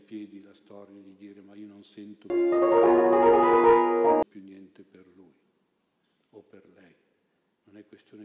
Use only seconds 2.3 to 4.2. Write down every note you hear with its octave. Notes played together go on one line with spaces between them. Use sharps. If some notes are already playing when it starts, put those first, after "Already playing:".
Already playing: G#3 C#4 F4 C#5 F5
D#5
C#5
A#4
F#3 B3 F4 G#4
F#4
G#4
A#4
G#4
B4
B4
A#4
A#3 D#4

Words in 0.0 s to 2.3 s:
piedi la storia di dire ma io non sento